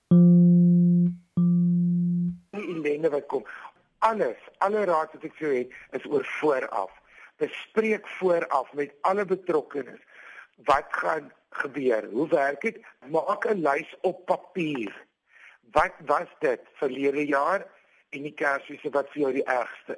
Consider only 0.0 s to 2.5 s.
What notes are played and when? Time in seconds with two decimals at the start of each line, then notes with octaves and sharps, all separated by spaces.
0.11 F3
1.37 F3